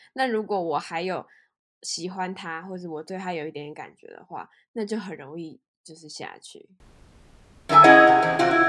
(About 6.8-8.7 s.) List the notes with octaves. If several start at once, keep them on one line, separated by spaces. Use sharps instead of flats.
F#2 D3 D4 E5 G#5
C#4 E4 G#4 D#5 F#5
C3
E2 C4
C3 C4 F4 F#4
E4